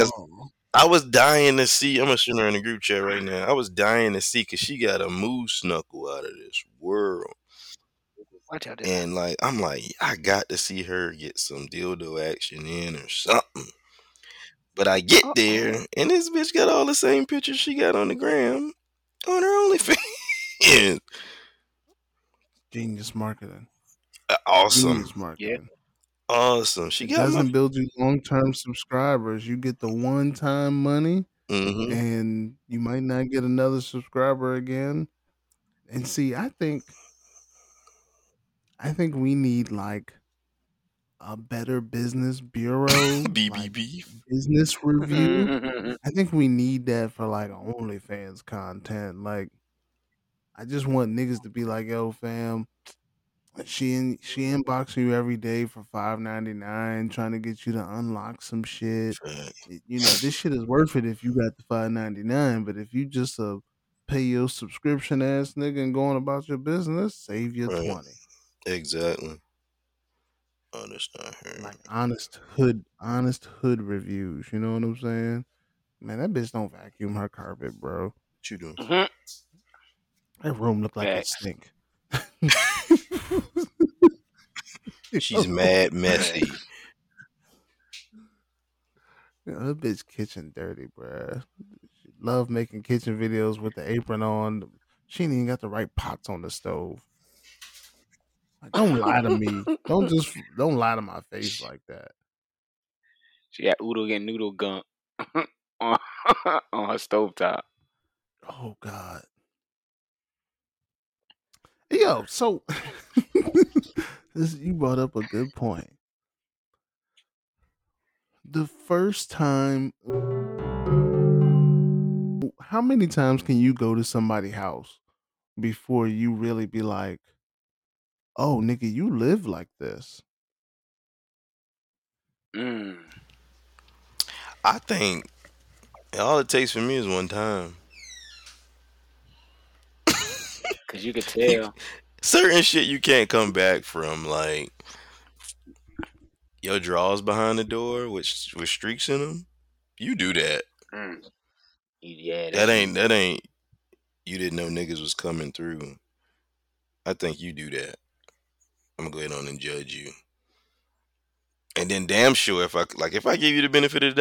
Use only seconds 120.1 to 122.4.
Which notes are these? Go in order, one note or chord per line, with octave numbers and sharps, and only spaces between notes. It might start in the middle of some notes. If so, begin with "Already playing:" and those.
Already playing: B2 G4
A3
C2
D3 F#4
G3
C4